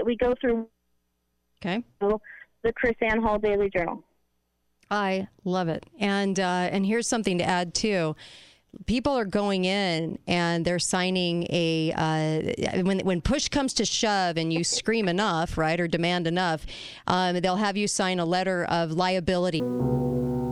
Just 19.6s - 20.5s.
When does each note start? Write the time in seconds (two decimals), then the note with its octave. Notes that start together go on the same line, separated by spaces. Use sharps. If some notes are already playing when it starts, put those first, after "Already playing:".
Already playing: B2 F#3 B3
19.80 C#2
20.11 B2